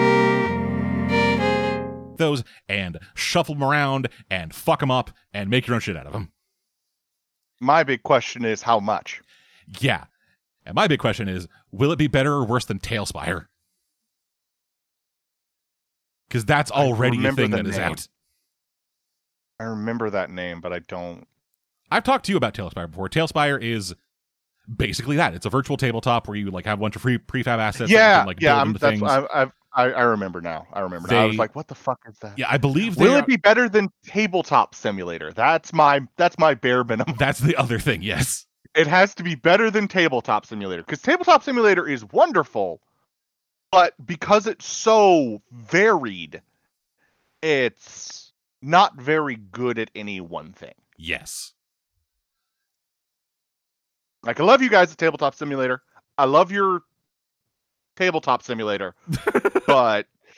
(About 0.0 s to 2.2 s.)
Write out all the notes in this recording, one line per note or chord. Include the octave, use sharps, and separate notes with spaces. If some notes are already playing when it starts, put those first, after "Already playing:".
Already playing: C3 G3 A#3 G4 A#4
F2 C3 G3 A#3
A#4 D5
G#4 C5